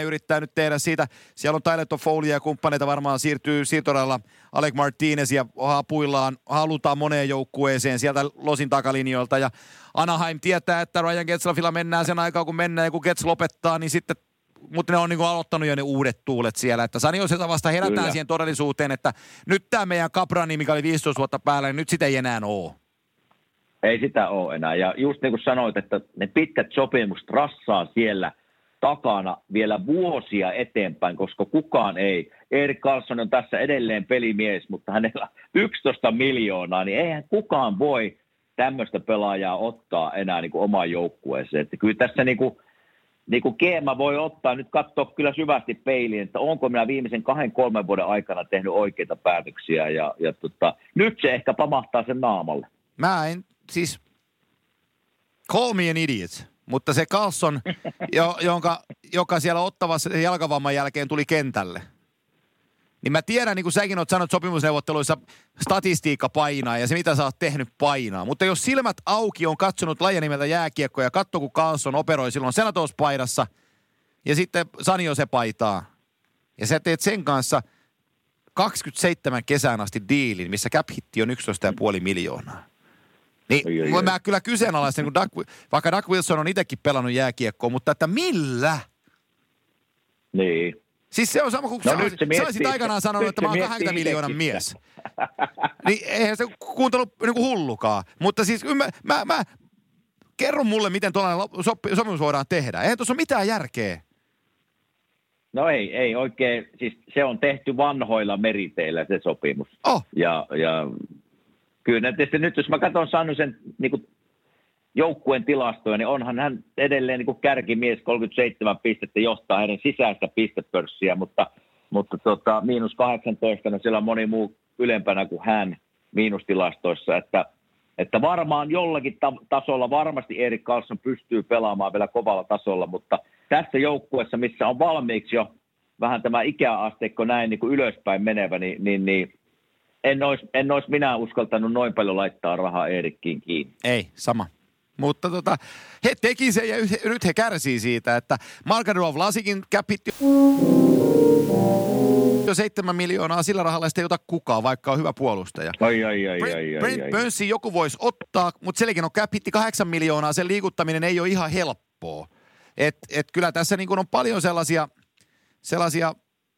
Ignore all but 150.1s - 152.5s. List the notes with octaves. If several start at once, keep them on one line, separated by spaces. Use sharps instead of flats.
C#4
B2 D3 E3 F#3 G3 C4
A1 D3 A#4
A#2 F3 G3
C3 G#3 B3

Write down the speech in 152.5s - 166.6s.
jo 7 miljoonaa, sillä rahalla ei ota kukaan, vaikka on hyvä puolustaja. Ai, ai, ai, Brent, ai, ai, Brent ai, Burnsin joku voisi ottaa, mutta sellekin on käpitti 8 miljoonaa, sen liikuttaminen ei ole ihan helppoa. Et, et kyllä tässä niin on paljon sellaisia, sellaisia